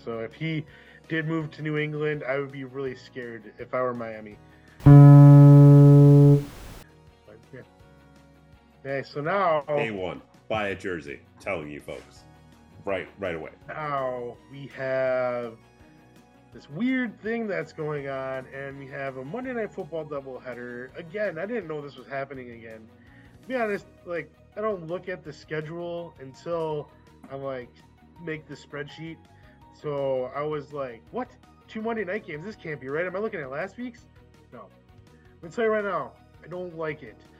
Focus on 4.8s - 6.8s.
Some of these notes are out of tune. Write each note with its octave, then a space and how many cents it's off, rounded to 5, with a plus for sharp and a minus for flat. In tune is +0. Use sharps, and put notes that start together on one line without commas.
D3 -45